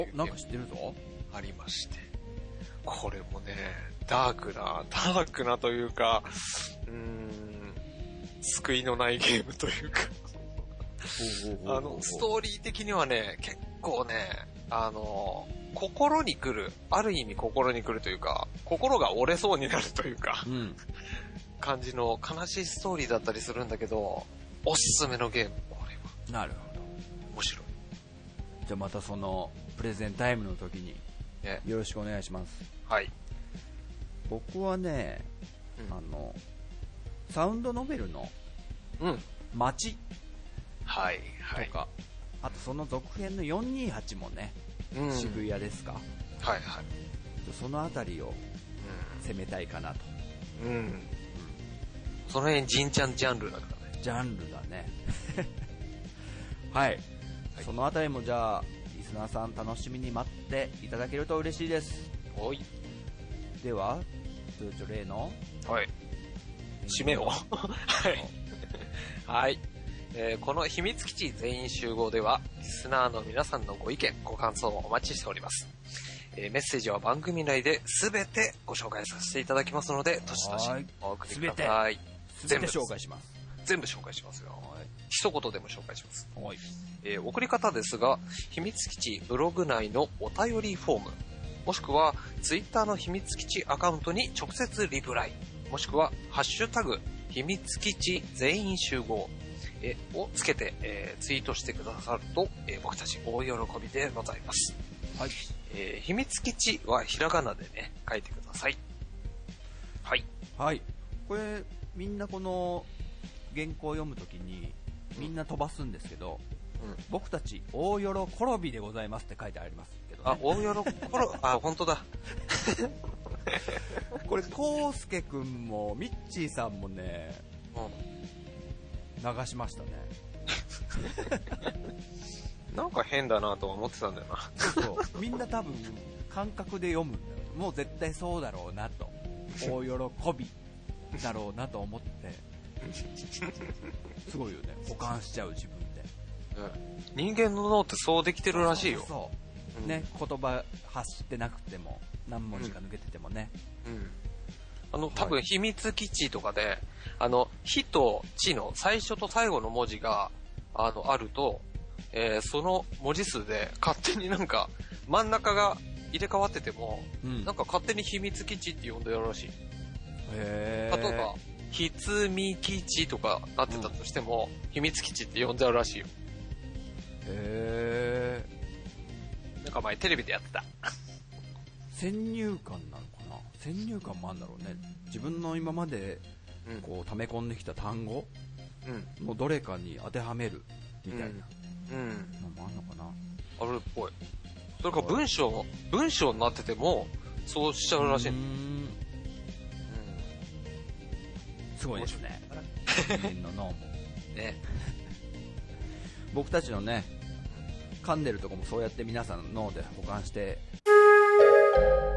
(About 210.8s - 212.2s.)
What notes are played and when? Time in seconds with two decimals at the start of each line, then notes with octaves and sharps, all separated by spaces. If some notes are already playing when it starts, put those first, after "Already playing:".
210.86 G#4
211.39 A#4 C#5 D#5
211.73 G1 C5 G5